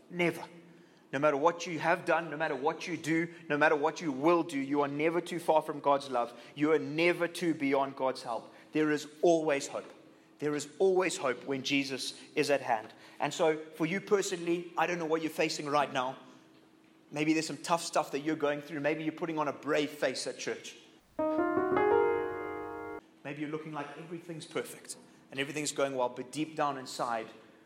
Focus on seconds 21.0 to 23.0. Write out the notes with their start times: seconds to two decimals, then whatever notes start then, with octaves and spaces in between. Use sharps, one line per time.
21.19 D#4
21.38 F4
21.57 F#4
21.72 F#4
21.76 G#4
21.91 A#4